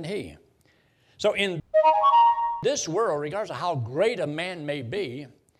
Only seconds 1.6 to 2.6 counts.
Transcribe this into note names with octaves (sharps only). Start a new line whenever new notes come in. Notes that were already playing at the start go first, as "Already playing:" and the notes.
D#5
A#5
G#5
C#6
A#5